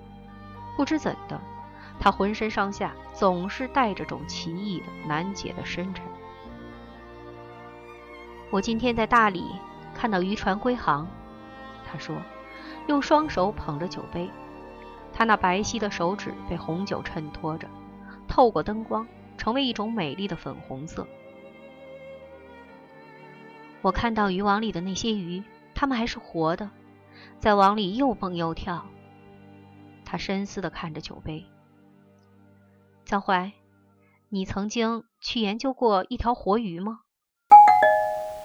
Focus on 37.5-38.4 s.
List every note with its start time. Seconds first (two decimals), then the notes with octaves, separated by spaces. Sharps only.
37.52 G#5
37.68 F#5
37.83 D#5